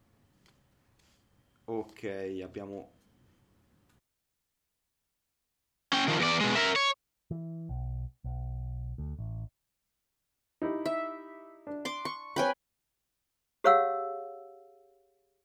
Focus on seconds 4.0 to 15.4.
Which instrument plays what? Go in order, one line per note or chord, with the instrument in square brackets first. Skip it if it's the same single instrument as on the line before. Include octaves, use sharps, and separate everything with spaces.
[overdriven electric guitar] C#4 G5
D#3 F3
E2 D5
B2 G#3
A#4 E5
C#5
[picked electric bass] E3
B1
B1
D2
A1
[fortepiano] D#4 E4 G4
[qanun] E5
[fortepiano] D4
[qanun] C6 D6
C#6
[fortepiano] C4 C#5 [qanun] B4 G5 G#5
[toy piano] G4 G#4 C#5 F5 F#5 E6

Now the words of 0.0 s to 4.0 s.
Ok, abbiamo